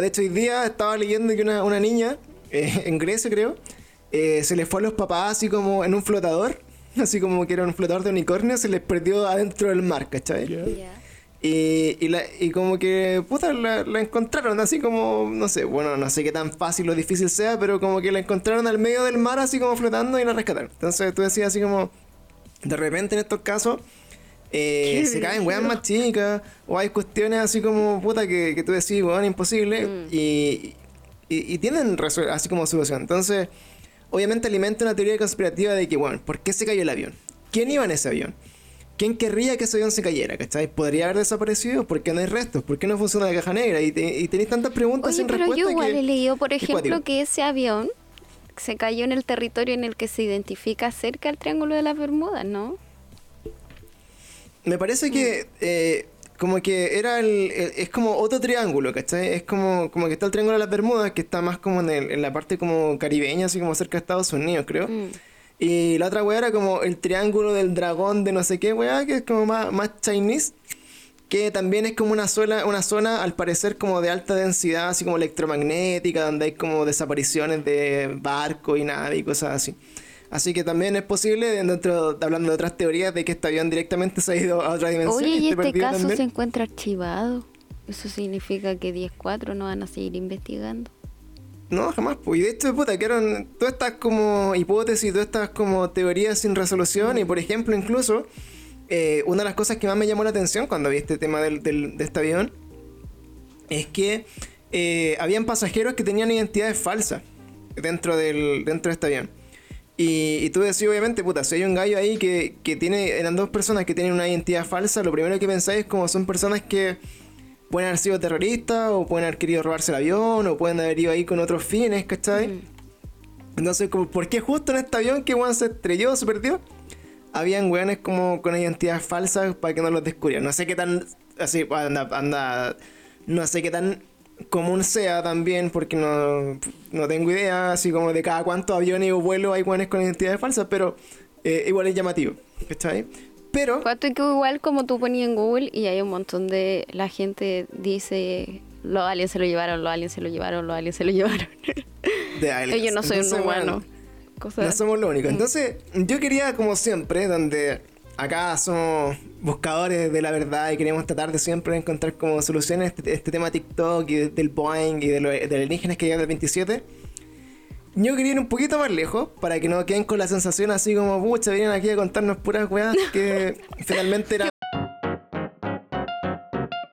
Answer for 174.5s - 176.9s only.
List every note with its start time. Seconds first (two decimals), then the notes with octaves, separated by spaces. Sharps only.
174.62 F#5
174.73 G#1 F#2 C#3 F5
175.03 F#2 D#3 F#3 A#3 C#4
175.33 F2 D#3 G#3 C4
175.63 G#2 F3 G#3 C#4
175.92 C#2 C#3 F#3 C4 F#5
176.08 F5
176.23 F#2 D#3 F#3 C4
176.53 C#2 C3 F#3 A#3
176.72 F5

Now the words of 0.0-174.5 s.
De hecho, hoy día estaba leyendo que una, una niña, eh, en Grecia creo, eh, se le fue a los papás así como en un flotador, así como que era un flotador de unicornio, se les perdió adentro del mar, ¿cachai? Y, y, la, y como que, puta, la, encontraron así como, no sé, bueno, no sé qué tan fácil o difícil sea, pero como que la encontraron al medio del mar así como flotando y la rescataron. Entonces tú decías así como, de repente en estos casos, eh, se caen weas más chicas, o hay cuestiones así como, puta, que, que tú decís, weón, imposible, mm. y, y, y, tienen así como solución. Entonces, obviamente alimenta una teoría conspirativa de que, bueno, ¿por qué se cayó el avión? ¿Quién iba en ese avión? ¿Quién querría que ese avión se cayera? ¿Cachai? ¿Podría haber desaparecido? ¿Por qué no hay restos? ¿Por qué no funciona la caja negra? Y, tenéis tantas preguntas Oye, sin pero respuesta. Yo igual he leído, por ejemplo, que ese avión se cayó en el territorio en el que se identifica cerca al Triángulo de las Bermudas, ¿no? Me parece que eh, como que era el, es como otro triángulo, ¿cachai? Es como, como que está el Triángulo de las Bermudas, que está más como en, en la parte como caribeña, así como cerca de Estados Unidos, creo. Mm. Y la otra weá era como el triángulo del dragón de no sé qué weá, que es como más, más Chinese. Que también es como una zona, una zona, al parecer, como de alta densidad, así como electromagnética, donde hay como desapariciones de barco y nave y cosas así. Así que también es posible, dentro, hablando de otras teorías, de que este avión directamente se ha ido a otra dimensión. Oye, y, este caso se encuentra archivado. Eso significa que 10-4 no van a seguir investigando. No, jamás. Y de hecho, puta, quedaron todas estas como hipótesis, todas estas como teorías sin resolución. Y por ejemplo, incluso, eh, una de las cosas que más me llamó la atención cuando vi este tema del, de este avión es que eh, habían pasajeros que tenían identidades falsas dentro, del, dentro de este avión. Y, y, tú decís, obviamente, puta, si hay un gallo ahí que, que tiene, eran dos personas que tienen una identidad falsa, lo primero que pensáis es como son personas que pueden haber sido terroristas, o pueden haber querido robarse el avión, o pueden haber ido ahí con otros fines, ¿cachai? Entonces, como, ¿por qué justo en este avión que Juan se estrelló, se perdió? Habían weones como con identidades falsas para que no los descubrieran. No sé qué tan. Así, anda, anda. No sé qué tan común sea también, porque no, no tengo idea, así como de cada cuántos aviones o vuelos hay weones con identidades falsas, pero eh, igual es llamativo, ¿cachai? Pero. que igual como tú ponías en Google y hay un montón de. La gente dice. Los aliens se lo llevaron, los aliens se lo llevaron, los aliens se lo llevaron. De aliens. Yo no soy un humano. no somos lo único. Entonces, yo quería, como siempre, donde acá somos buscadores de la verdad y queremos tratar de siempre encontrar como soluciones a este, este, tema TikTok y del Boeing y de, los alienígenas que llegan del 27 yo quería ir un poquito más lejos para que no queden con la sensación así como, pucha, vienen aquí a contarnos puras weas que finalmente eran.